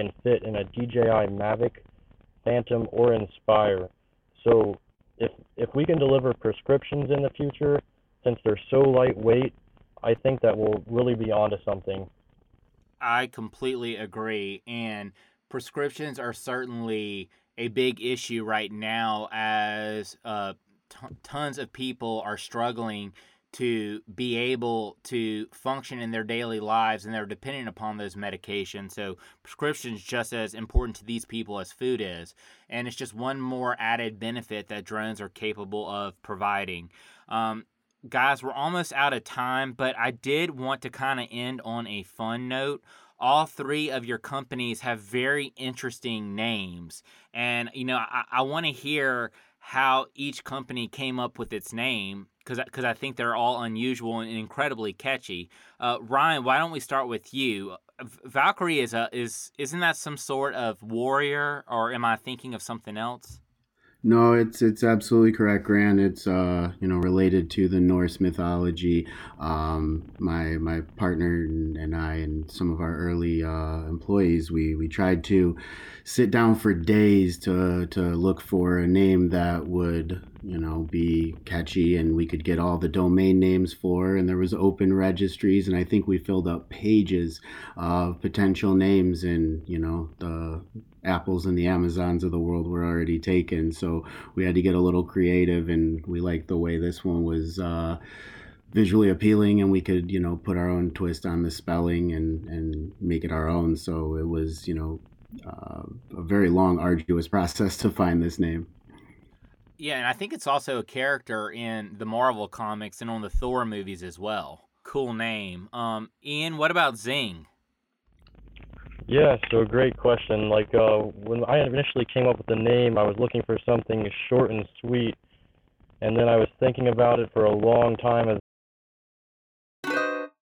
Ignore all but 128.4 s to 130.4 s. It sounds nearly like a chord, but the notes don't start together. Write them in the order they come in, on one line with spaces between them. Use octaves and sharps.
F#4 D4 B4 C5 D#5